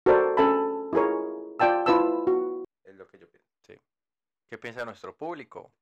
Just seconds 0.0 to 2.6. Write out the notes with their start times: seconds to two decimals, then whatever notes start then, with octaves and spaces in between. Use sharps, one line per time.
0.06 F#4 A4 A#4 C5 D5
0.37 C#4 A4 E5 G#5 A5 B5
0.93 E4 F4 G#4 A#4 C#5
1.60 F4 D5 G5 A5 E6
1.86 E4 F4 B4 A5 E6
2.27 F#4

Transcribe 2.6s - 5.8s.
es lo que yo pienso. ¿Qué piensa nuestro público?